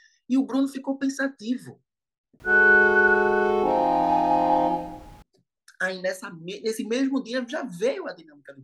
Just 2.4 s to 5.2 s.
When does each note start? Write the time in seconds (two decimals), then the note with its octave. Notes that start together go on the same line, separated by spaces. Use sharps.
2.46 G#3 F#4 A4 F#6
3.63 F3 C4 D#4 G#5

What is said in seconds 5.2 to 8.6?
aí nessa, nesse mesmo dia já veio a dinâmica do